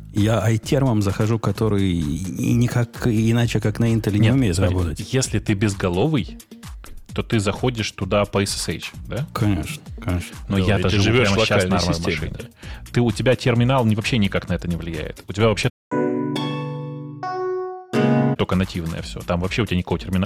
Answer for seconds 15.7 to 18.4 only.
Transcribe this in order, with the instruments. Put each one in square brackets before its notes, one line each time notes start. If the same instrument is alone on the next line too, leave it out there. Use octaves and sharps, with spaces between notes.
[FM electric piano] B2 D3 B4
[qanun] A5 C#6
[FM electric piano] F#4
[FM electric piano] A#2 [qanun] C#3 G#3 B3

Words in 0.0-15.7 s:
Я айтермом захожу, который и никак иначе, как на Intel, не Нет, умеет смотри, работать. Если ты безголовый, то ты заходишь туда по SSH, да? Конечно, конечно. Но Да, я-то живу живешь прямо сейчас на системе, машине. Ты, у тебя терминал вообще никак на это не влияет. У тебя вообще